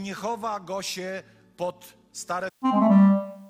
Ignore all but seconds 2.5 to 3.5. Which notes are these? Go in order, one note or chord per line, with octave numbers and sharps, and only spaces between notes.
C4
G#3
A3
G3